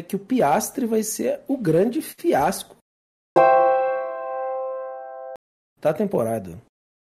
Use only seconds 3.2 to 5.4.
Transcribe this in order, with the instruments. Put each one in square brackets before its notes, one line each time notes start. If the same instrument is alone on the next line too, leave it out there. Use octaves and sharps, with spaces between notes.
[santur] C5 E5 G5 C#6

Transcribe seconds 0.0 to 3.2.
que o Piastre vai ser o grande fiasco